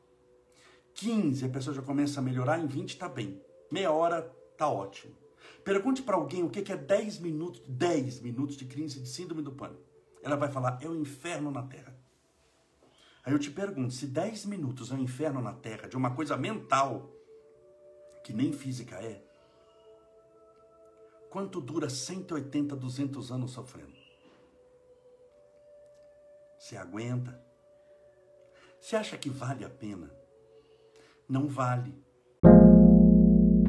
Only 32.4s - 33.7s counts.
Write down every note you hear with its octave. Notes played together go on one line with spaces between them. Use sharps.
A1 F3 G#3 A#3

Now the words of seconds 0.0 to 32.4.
15, a pessoa já começa a melhorar, em 20 está bem. Meia hora tá ótimo. Pergunte para alguém o que é 10 minutos, 10 minutos de crise de síndrome do pânico. Ela vai falar, é o um inferno na Terra. Aí eu te pergunto, se 10 minutos é um inferno na Terra, de uma coisa mental, que nem física é, Quanto dura 180, 200 anos sofrendo? Você aguenta? Você acha que vale a pena? Não vale.